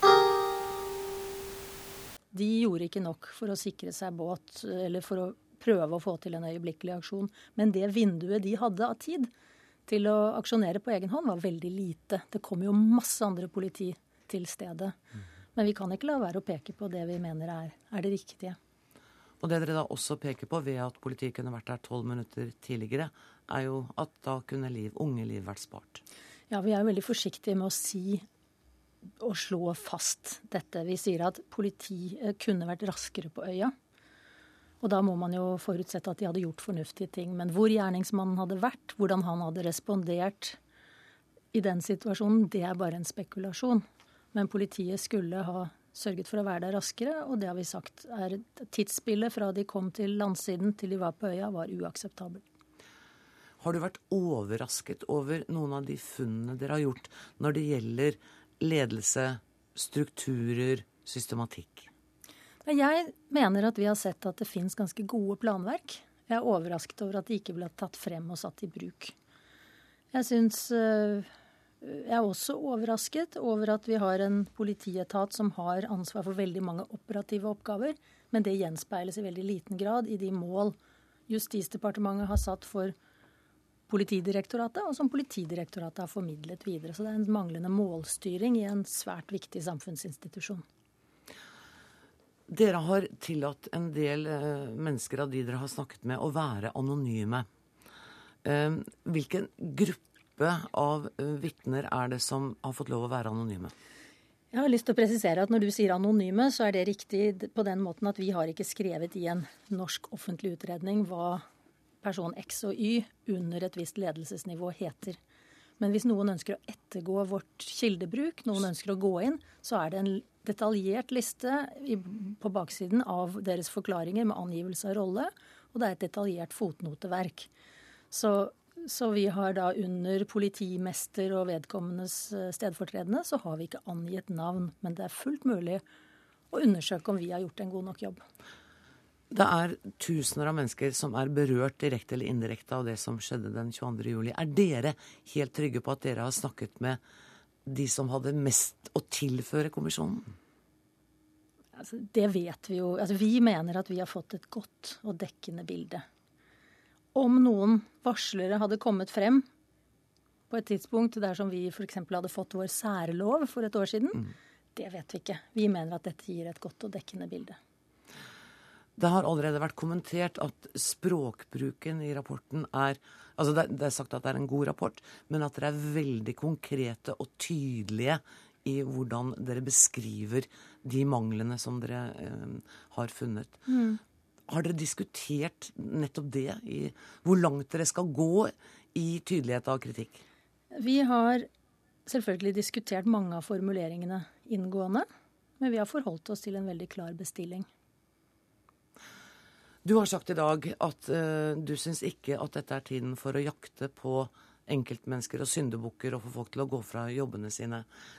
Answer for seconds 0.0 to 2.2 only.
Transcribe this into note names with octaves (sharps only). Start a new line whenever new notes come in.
G4 G#4 A#4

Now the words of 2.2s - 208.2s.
de gjorde ikke nok for å sikre seg båt, eller for å prøve å få til en øyeblikkelig aksjon. Men det vinduet de hadde av tid til å aksjonere på egen hånd, var veldig lite. Det kom jo masse andre politi til stedet. Men vi kan ikke la være å peke på det vi mener er, er det riktige. Og det dere da også peker på ved at politiet kunne vært der tolv minutter tidligere, er jo at da kunne liv, unge liv vært spart. Ja, vi er jo veldig forsiktige med å si og slå fast dette. Vi sier at politiet kunne vært raskere på øya. Og da må man jo forutsette at de hadde gjort fornuftige ting. Men hvor gjerningsmannen hadde vært, hvordan han hadde respondert i den situasjonen, det er bare en spekulasjon. Men politiet skulle ha sørget for å være der raskere, og det har vi sagt er tidsspillet fra de kom til landsiden til de var på øya, var uakseptabelt. Har du vært overrasket over noen av de funnene dere har gjort når det gjelder ledelse, strukturer, systematikk? Jeg mener at vi har sett at det finnes ganske gode planverk. Jeg er overrasket over at de ikke ble tatt frem og satt i bruk. Jeg syns eh, Jeg er også overrasket over at vi har en politietat som har ansvar for veldig mange operative oppgaver, men det gjenspeiles i veldig liten grad i de mål Justisdepartementet har satt for Politidirektoratet, og som Politidirektoratet har formidlet videre. Så det er en manglende målstyring i en svært viktig samfunnsinstitusjon. Dere har tillatt en del eh, mennesker av de dere har snakket med, å være anonyme. Eh, hvilken gruppe av eh, vitner er det som har fått lov å være anonyme? Jeg har lyst til å presisere at Når du sier anonyme, så er det riktig på den måten at vi har ikke skrevet i en norsk offentlig utredning hva person X og Y under et visst ledelsesnivå heter. Men hvis noen ønsker å ettergå vårt kildebruk, noen ønsker å gå inn, så er det en detaljert liste på baksiden av deres forklaringer med angivelse av rolle, og det er et detaljert fotnoteverk. Så, så vi har da under politimester og vedkommendes eh, stedfortredende, så har vi ikke angitt navn. Men det er fullt mulig å undersøke om vi har gjort en god nok jobb. Det er tusener av mennesker som er berørt direkte eller indirekte av det som skjedde den 22. juli. Er dere helt trygge på at dere har snakket med de som hadde mest å tilføre kommisjonen? Altså, det vet vi jo. Altså, vi mener at vi har fått et godt og dekkende bilde. Om noen varslere hadde kommet frem på et tidspunkt dersom vi f.eks. hadde fått vår særlov for et år siden, mm. det vet vi ikke. Vi mener at dette gir et godt og dekkende bilde. Det har allerede vært kommentert at språkbruken i rapporten er Altså det, er sagt at det er en god rapport, men at dere er veldig konkrete og tydelige i hvordan dere beskriver de manglene som dere eh, har funnet. Mm. Har dere diskutert nettopp det? I hvor langt dere skal gå i tydelighet av kritikk? Vi har selvfølgelig diskutert mange av formuleringene inngående. Men vi har forholdt oss til en veldig klar bestilling. Du har sagt i dag at uh, du syns ikke at dette er tiden for å jakte på enkeltmennesker og syndebukker og få folk til å gå fra jobbene sine.